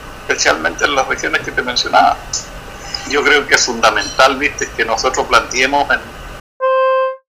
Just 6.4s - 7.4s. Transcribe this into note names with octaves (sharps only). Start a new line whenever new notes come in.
C5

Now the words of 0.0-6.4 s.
especialmente en las regiones que te mencionaba. Yo creo que es fundamental, viste, que nosotros planteemos en